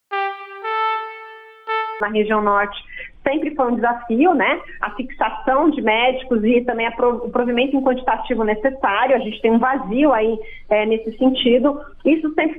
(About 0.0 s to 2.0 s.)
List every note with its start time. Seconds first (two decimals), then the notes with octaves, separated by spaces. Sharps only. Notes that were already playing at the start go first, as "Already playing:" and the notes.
0.12 G4
0.64 A4
1.68 A4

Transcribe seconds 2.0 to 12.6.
na região norte, sempre foi um desafio, né? A fixação de médicos e também o provimento em quantitativo necessário. A gente tem um vazio aí é, nesse sentido. Isso sempre